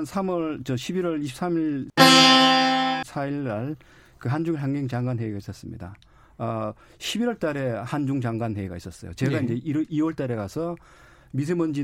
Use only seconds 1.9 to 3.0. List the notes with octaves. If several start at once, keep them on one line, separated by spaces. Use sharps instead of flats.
E3 C4